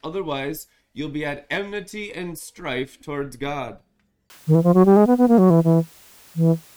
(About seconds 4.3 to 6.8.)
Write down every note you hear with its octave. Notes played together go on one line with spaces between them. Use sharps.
D#3
E3
F3
F#3
G3
G#3
B3
B3
A#3
F#3
E3
E3
E3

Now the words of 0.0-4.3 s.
Otherwise, you'll be at enmity and strife towards God.